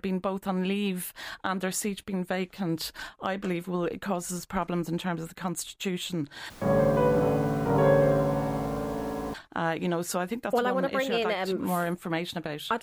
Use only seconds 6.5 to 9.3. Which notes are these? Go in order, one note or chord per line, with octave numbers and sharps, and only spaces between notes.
A1 G2 D3 G3 C#5
C5
B4
A1 G2 D3 G3
A1 G2 D3 G3 A#4
C#5
C5
C5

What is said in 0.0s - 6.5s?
being both on leave and their seat being vacant, I believe, will it causes problems in terms of the constitution.